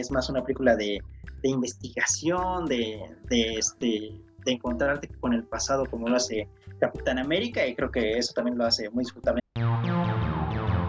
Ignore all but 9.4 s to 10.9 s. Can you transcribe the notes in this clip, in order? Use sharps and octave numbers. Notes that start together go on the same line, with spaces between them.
A#2
F3
A2
D#2
A2
F2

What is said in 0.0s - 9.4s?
Es más una película de, de investigación, de, de, este, de encontrarte con el pasado como lo hace Capitán América y creo que eso también lo hace muy disfrutable.